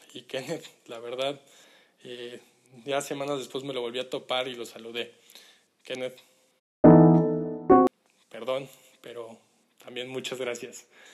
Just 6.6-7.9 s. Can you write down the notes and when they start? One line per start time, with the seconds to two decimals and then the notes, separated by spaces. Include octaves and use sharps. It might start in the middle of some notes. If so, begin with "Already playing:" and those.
6.84 E3 B3 D#4 A4 D#5
7.70 C4 F#4